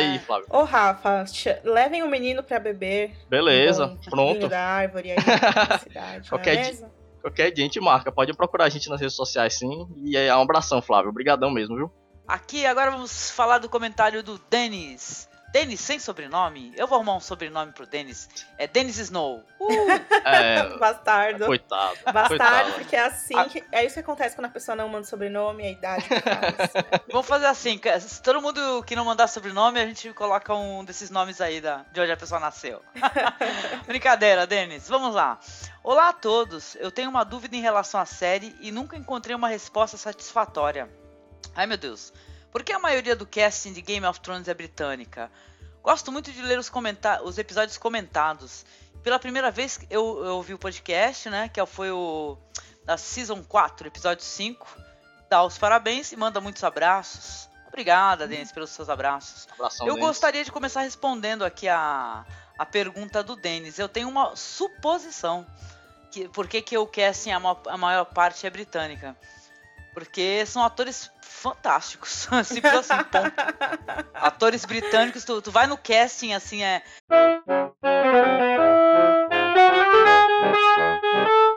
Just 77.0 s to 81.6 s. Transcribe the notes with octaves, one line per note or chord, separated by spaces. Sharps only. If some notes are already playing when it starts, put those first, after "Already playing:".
F#2 E4
C#3 F#3
F#2 C#4
C4
B3
C#3 F#3 C4
B3
G#2 E4
F3
G#2 F4
F#4
F3 F#4
G4
A4
E2 G#4
G#4
C3 D#3 G3
G#4
E2 G#4
G#4
C3 D#3 G3
A4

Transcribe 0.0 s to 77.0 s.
aí, Flávio. Ô, Rafa, levem o menino pra beber. Beleza, um bom pronto. da árvore aí na cidade, Qualquer é dia-? Qualquer dia a gente marca. Pode procurar a gente nas redes sociais, sim. E é um abração, Flávio. Obrigadão mesmo, viu? Aqui agora vamos falar do comentário do Denis. Denis sem sobrenome? Eu vou arrumar um sobrenome pro Denis. É Denis Snow. Uh, É, Bastardo. coitado. Bastardo, coitado. porque é assim Ah. que. É isso que acontece quando a pessoa não manda sobrenome, a idade vamos fazer assim, todo mundo que não mandar sobrenome, a gente coloca um desses nomes aí da, de onde a pessoa nasceu. Brincadeira, Denis. Vamos lá. Olá a todos. Eu tenho uma dúvida em relação à série e nunca encontrei uma resposta satisfatória. Ai meu Deus. Por que a maioria do casting de Game of Thrones é britânica? Gosto muito de ler os, os episódios comentados. Pela primeira vez que eu, eu ouvi o podcast, né? Que foi o da Season 4, episódio 5. Dá os parabéns e manda muitos abraços. Obrigada, Denis, pelos seus abraços. Abração, Eu Denis. gostaria de começar respondendo aqui a, a pergunta do Denis. Eu tenho uma suposição. Que, por que, que o casting, a maior parte é britânica? Porque são atores fantásticos. Simples assim, ponto. Atores britânicos, tu, tu vai no casting, assim, é,